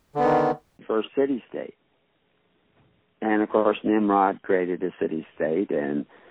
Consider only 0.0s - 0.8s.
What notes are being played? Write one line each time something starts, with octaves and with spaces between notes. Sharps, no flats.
D3 D#3 B3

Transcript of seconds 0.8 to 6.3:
first city state. And of course Nimrod created a city state and